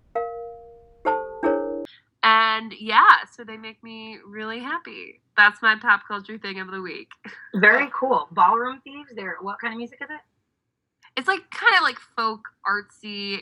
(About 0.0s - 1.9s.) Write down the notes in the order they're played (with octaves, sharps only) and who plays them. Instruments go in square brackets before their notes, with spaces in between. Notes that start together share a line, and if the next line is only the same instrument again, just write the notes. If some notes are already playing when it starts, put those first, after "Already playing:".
[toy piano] A#4 F5
G4 A4 C5 A5 D#6
D4 E4 G#4 A#4 C5 C#5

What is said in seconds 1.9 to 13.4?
And yeah, so they make me really happy. That's my pop culture thing of the week. Very cool. Ballroom Thieves, there what kind of music is it? It's like kind of like folk artsy.